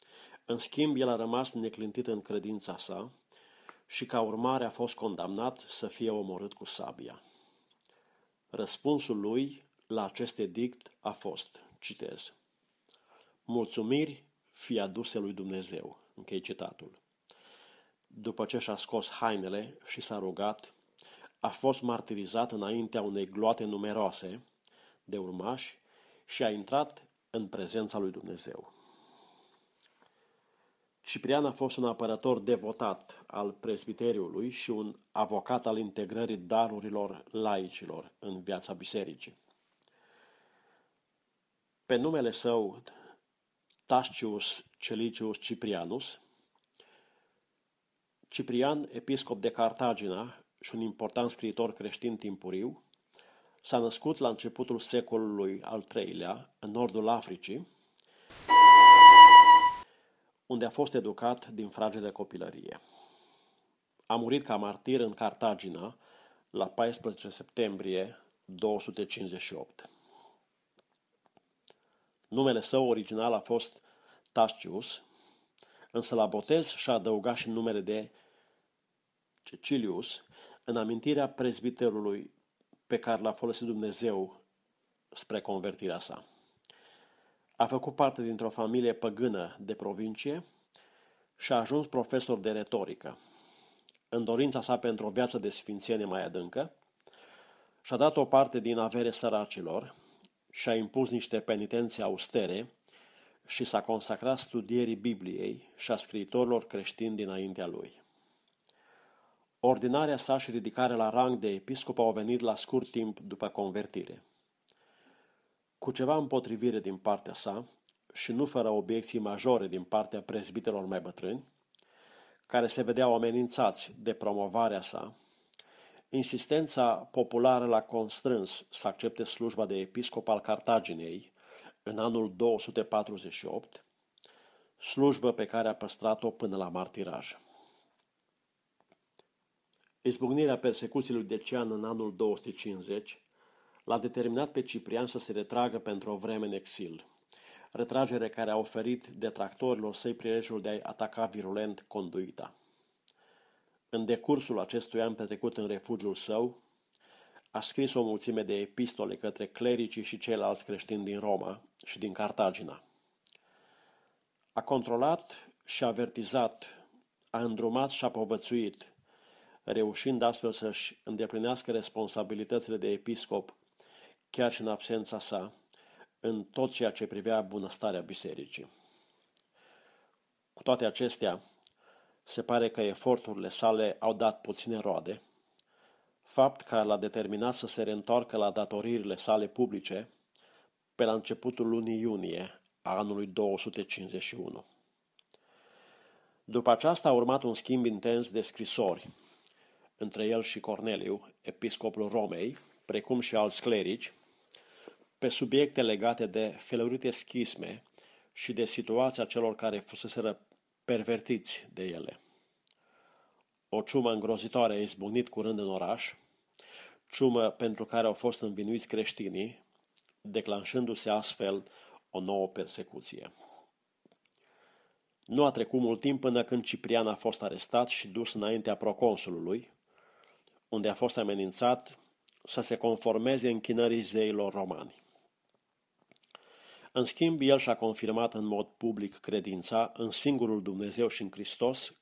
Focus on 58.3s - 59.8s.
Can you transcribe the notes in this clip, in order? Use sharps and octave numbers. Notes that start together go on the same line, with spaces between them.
B5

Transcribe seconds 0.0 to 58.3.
În schimb, el a rămas neclintit în credința sa și ca urmare a fost condamnat să fie omorât cu sabia. Răspunsul lui la acest edict a fost, citez, Mulțumiri fi aduse lui Dumnezeu, închei citatul. După ce și-a scos hainele și s-a rugat, a fost martirizat înaintea unei gloate numeroase de urmași și a intrat în prezența lui Dumnezeu. Ciprian a fost un apărător devotat al presbiteriului și un avocat al integrării darurilor laicilor în viața bisericii. Pe numele său, Tascius Celicius Ciprianus, Ciprian, episcop de Cartagina și un important scriitor creștin timpuriu, s-a născut la începutul secolului al III-lea, în nordul Africii,